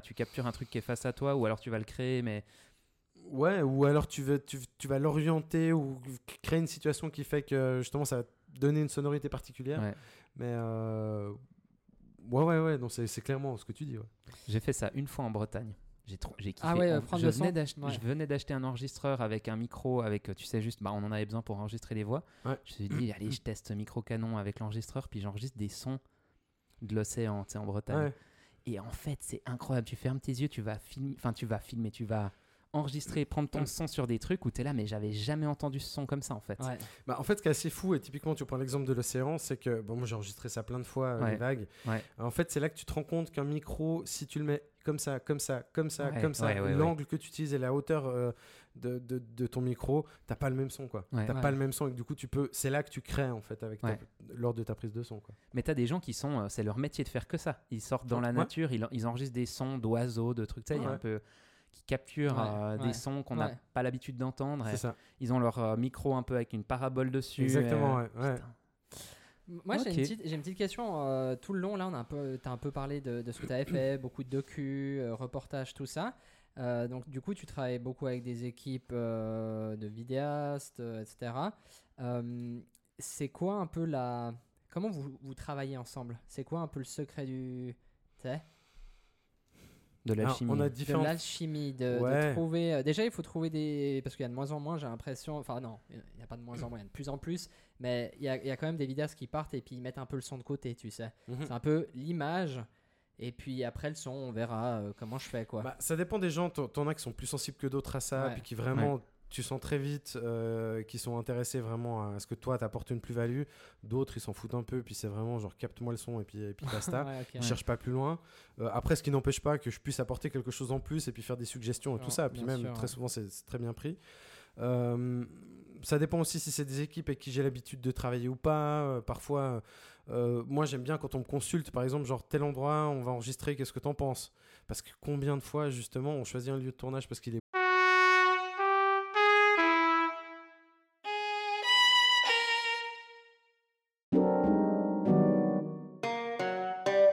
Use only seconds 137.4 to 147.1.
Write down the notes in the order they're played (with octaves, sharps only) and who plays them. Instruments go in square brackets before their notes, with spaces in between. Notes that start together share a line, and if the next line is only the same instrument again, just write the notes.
[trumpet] F#4
G4
G#4
E4
[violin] G#4
B5
A#4
[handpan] F#3 C4 D4 F#4 A4 A#4
G3 G#3 D#4
D#3 F#3 G3 B3 F#4 D5
[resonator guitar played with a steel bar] A#3
F#3
G3